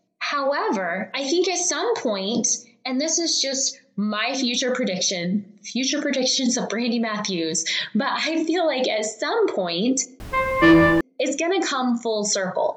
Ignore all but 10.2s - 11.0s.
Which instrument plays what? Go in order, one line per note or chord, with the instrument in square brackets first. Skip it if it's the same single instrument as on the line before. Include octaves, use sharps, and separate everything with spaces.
[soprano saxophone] C5
[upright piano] E3 [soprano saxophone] D5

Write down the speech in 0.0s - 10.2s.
However, I think at some point, and this is just my future prediction, future predictions of Brandy Matthews, but I feel like at some point